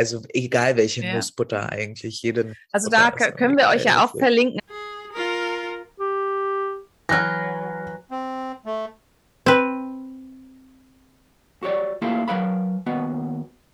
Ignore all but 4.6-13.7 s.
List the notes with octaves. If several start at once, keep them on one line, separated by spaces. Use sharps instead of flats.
G#4
F4 A#4
G4
E3 F#3 F6 F#6 A#6
C4
A3
C4 B4
F#4 G4 C#5 D5
A3 A#3 E4 F4 G4 A4
F#3 A#4 B4 F5 B5
D#2 B3 F#4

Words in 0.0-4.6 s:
Also egal welche ja. Nussbutter eigentlich. Jeden also da können wir euch ja auch verlinken.